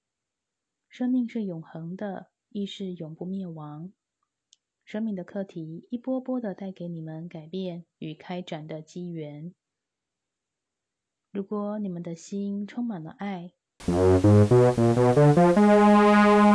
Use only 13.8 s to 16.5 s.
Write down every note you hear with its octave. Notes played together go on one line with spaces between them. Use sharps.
F2
F#2
G#2
B2
A#2
B2
D3
F3
G#3